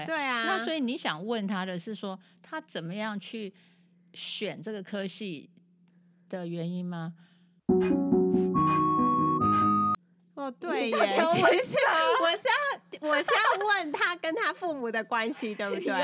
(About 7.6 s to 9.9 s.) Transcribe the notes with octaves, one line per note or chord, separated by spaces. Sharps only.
F#3
C#4
F#3
F#3
D#3 C#6
D#4
B3
D#3
G#2 D#6
G#2